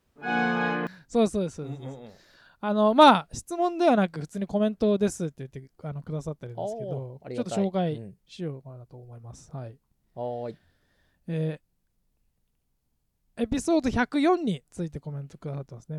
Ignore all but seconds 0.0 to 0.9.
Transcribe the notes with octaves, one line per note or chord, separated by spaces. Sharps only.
D3 F3 A#3 F#5 G#5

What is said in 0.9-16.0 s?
そうそうです。そうですうんうんうんあの、まあ、質問ではなく、普通にコメントですって言ってあのくださってるんですけどちょっと紹介うんしようかなと思います。はい。はーい。えー エピソード104についてコメントくださってますね。